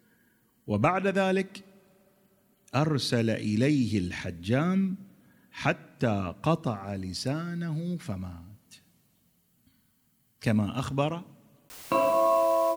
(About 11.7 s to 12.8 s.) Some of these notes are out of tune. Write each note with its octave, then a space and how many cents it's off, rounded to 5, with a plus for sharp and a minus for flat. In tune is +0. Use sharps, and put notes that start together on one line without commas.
E4 +10 C#5 -30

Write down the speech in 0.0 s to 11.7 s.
وبعد ذلك أرسل إليه الحجام حتى قطع لسانه فمات. كما أخبر